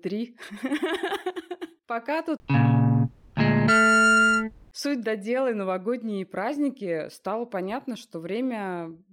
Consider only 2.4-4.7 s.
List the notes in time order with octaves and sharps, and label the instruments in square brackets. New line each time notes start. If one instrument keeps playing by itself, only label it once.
[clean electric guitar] A#2 C#3
D2 A#2 G#3
[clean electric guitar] A3 [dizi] F6